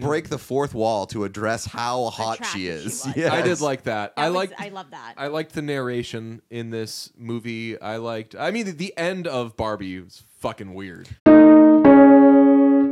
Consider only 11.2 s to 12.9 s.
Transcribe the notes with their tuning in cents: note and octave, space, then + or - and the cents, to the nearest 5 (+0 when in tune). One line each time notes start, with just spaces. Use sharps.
A3 +25 D#4 -10
C#4 +0 G#4 +0 C#5 +25